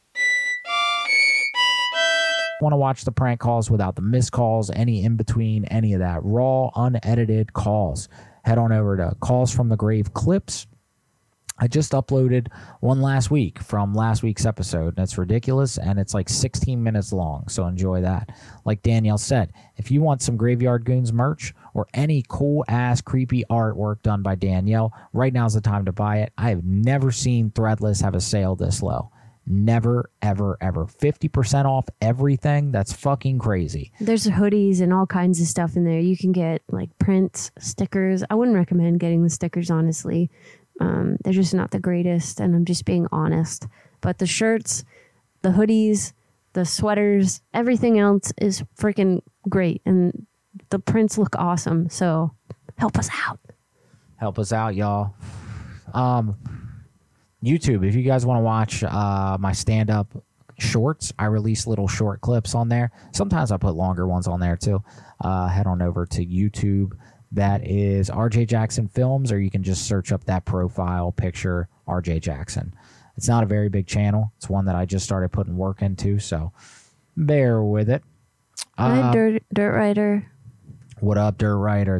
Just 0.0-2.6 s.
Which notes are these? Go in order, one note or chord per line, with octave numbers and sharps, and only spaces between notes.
B6
F5 D6
C#7 D7
B5 F7
E5 G6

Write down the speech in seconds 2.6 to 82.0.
want to watch the prank calls without the missed calls, any in between, any of that, raw, unedited calls, head on over to Calls from the Grave Clips. I just uploaded one last week from last week's episode. That's ridiculous, and it's like 16 minutes long, so enjoy that. Like Danielle said, if you want some Graveyard Goonz merch or any cool ass creepy artwork done by Danielle, right now's the time to buy it. I have never seen Threadless have a sale this low. Never, ever, ever. 50% off everything. That's fucking crazy. There's hoodies and all kinds of stuff in there. You can get like prints, stickers. I wouldn't recommend getting the stickers, honestly. Um, they're just not the greatest, and I'm just being honest. But the shirts, the hoodies, the sweaters, everything else is freaking great, and the prints look awesome. So help us out. help us out y'all um youtube if you guys want to watch uh my stand-up shorts i release little short clips on there sometimes i put longer ones on there too uh head on over to youtube that is rj jackson films or you can just search up that profile picture RJ Jackson. It's not a very big channel. It's one that I just started putting work into, so bear with it. Hi, Uh, Dirt Dirt Rider. What up, Dirt Rider?